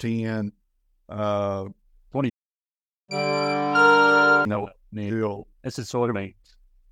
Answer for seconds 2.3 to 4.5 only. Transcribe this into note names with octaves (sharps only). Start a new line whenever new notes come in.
D3 G3 D7
A#4 F6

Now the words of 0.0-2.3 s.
ten. Uh, twenty